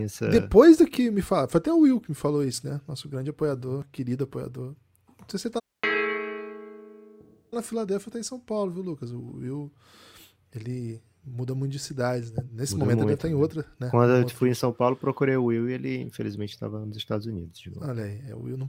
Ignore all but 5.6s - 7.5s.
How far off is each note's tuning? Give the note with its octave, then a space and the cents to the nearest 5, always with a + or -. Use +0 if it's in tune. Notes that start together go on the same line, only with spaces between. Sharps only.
A3 +0 E4 -40 G#4 +0